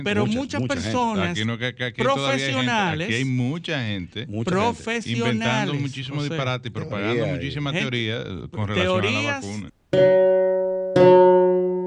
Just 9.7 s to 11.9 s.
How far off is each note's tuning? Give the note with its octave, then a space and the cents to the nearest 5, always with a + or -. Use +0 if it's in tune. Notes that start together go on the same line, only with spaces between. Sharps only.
F#3 +20
F#3 -25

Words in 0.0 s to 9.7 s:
pero mucha- muchas mucha gente. personas Aquí no, aquí todavía hay gente- profesionales aquí hay mucha gente Mucha profesionales inventando muchísimos o sea, disparates y propagando muchísimas teorías eh, con relación a la vacuna.